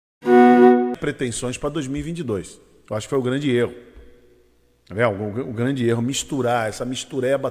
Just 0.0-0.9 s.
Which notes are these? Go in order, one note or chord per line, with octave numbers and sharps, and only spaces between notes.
B3 F#4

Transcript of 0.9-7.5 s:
pretensões para 2022. Eu acho que foi o grande erro. É, o, o grande erro, misturar, essa mistureba